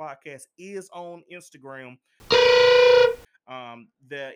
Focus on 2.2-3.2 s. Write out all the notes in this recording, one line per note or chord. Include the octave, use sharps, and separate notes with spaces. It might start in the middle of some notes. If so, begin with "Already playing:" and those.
A#4 B4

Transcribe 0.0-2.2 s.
podcast is on Instagram.